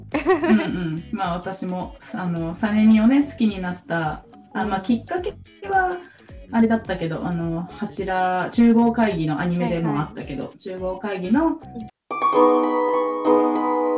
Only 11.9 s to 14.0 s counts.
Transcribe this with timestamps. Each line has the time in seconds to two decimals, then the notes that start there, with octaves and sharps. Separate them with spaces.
12.11 D6
12.22 C#6
12.33 G#3 B3 D#4 C6
12.63 B5
12.88 C6
12.93 C#6
13.25 G#3 B3 D#4 C6
13.55 B5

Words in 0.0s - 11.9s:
うんうん。まあ私も、あの、サネミをね、好きになった、あまあきっかけは、あれだったけど、あの、柱、中合会議のアニメでもあったけど、中合会議の